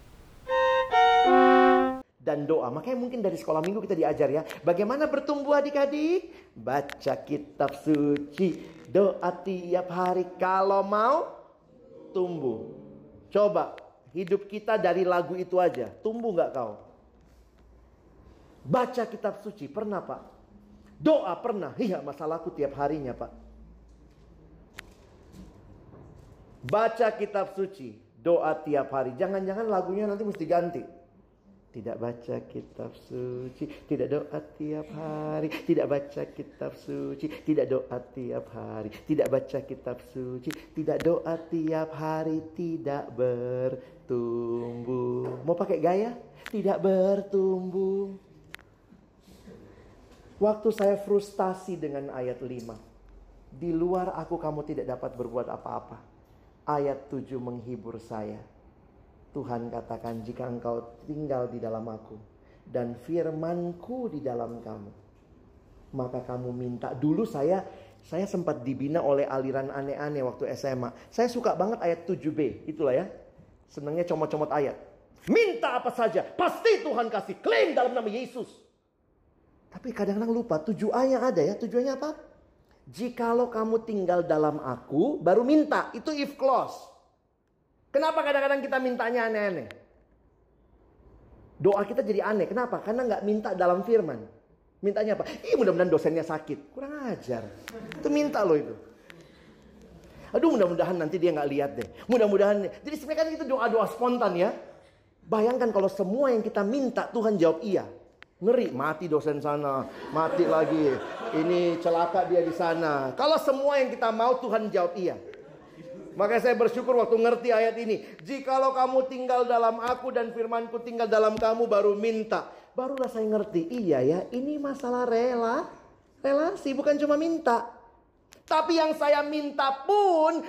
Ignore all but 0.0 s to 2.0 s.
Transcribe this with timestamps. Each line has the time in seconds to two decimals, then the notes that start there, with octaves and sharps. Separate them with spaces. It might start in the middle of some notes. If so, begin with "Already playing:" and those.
0.48 C5 A#5
0.91 A#4 F#5
1.27 C4 F#4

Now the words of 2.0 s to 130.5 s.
dan doa. Makanya mungkin dari sekolah minggu kita diajar ya. Bagaimana bertumbuh adik-adik? Baca kitab suci. Doa tiap hari. Kalau mau tumbuh. Coba hidup kita dari lagu itu aja. Tumbuh nggak kau? Baca kitab suci pernah pak? Doa pernah? Iya masalahku tiap harinya pak. Baca kitab suci, doa tiap hari. Jangan-jangan lagunya nanti mesti ganti. Tidak baca kitab suci, tidak doa tiap hari, tidak baca kitab suci, tidak doa tiap hari, tidak baca kitab suci, tidak doa tiap hari, tidak bertumbuh. Mau pakai gaya? Tidak bertumbuh. Waktu saya frustasi dengan ayat 5. Di luar aku kamu tidak dapat berbuat apa-apa. Ayat 7 menghibur saya Tuhan katakan jika engkau tinggal di dalam aku dan firmanku di dalam kamu maka kamu minta. Dulu saya saya sempat dibina oleh aliran aneh-aneh waktu SMA saya suka banget ayat 7b itulah ya. Senangnya comot-comot ayat. Minta apa saja pasti Tuhan kasih klaim dalam nama Yesus. Tapi kadang-kadang lupa 7a yang ada ya tujuannya apa? Jikalau kamu tinggal dalam aku baru minta. Itu if clause Kenapa kadang-kadang kita mintanya aneh-aneh? Doa kita jadi aneh. Kenapa? Karena nggak minta dalam firman. Mintanya apa? Ih mudah-mudahan dosennya sakit. Kurang ajar. Itu minta loh itu. Aduh mudah-mudahan nanti dia nggak lihat deh. Mudah-mudahan. Jadi sebenarnya kan itu doa-doa spontan ya. Bayangkan kalau semua yang kita minta Tuhan jawab iya. Ngeri, mati dosen sana, mati lagi. Ini celaka dia di sana. Kalau semua yang kita mau Tuhan jawab iya. Makanya saya bersyukur waktu ngerti ayat ini. Jikalau kamu tinggal dalam aku dan firmanku tinggal dalam kamu baru minta. Barulah saya ngerti. Iya ya, ini masalah rela. Relasi bukan cuma minta. Tapi yang saya minta pun